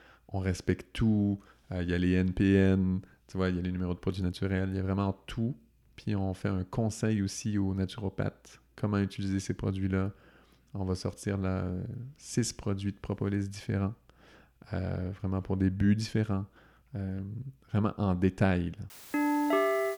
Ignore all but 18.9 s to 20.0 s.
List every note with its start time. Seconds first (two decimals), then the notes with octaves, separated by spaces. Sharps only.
19.14 D4
19.50 G4 E5